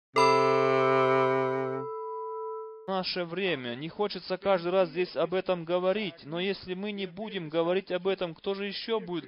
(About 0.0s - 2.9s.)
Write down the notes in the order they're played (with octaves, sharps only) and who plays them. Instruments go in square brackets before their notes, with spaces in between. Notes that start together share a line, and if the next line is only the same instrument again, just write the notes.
[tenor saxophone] C3 [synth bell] A4 B5 E6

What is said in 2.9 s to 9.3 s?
наше время. Не хочется каждый раз здесь об этом говорить, но если мы не будем говорить об этом, кто же еще будет